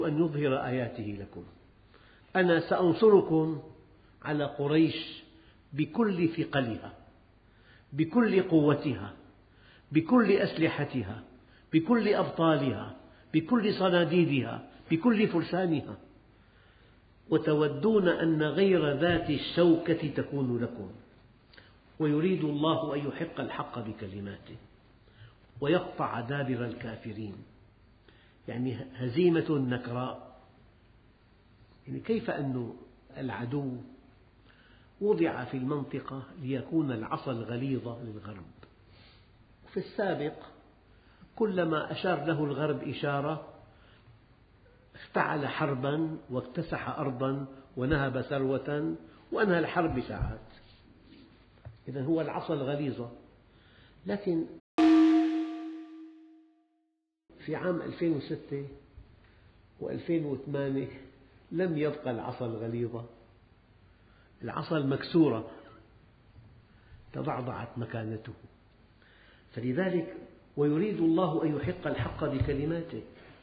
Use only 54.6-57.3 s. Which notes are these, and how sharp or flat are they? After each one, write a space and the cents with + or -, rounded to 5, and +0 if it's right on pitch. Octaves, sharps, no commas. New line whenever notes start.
D#4 +45 F5 +0